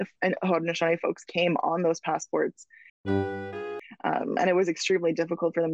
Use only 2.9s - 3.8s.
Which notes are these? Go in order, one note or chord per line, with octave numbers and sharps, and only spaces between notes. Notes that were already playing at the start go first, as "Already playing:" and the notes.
G2 G4 B4
F4 G#4